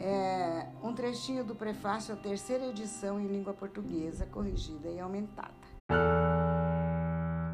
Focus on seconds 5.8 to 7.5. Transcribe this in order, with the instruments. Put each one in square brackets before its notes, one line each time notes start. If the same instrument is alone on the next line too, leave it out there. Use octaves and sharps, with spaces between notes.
[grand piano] E2 A4 F6 F#6